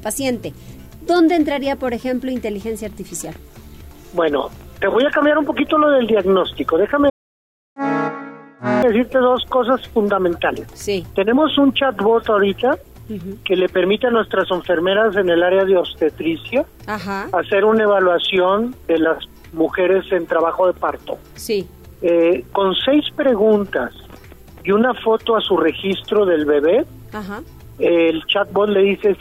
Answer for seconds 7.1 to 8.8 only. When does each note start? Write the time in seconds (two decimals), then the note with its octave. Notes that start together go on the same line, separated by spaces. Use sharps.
7.79 D#3 A3 C#4
8.61 B2 G#3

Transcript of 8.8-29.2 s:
decirte dos cosas fundamentales. Sí. Tenemos un chatbot ahorita que le permite a nuestras enfermeras en el área de obstetricia Ajá. hacer una evaluación de las mujeres en trabajo de parto. Sí. Eh, con seis preguntas y una foto a su registro del bebé, Ajá. el chatbot le dice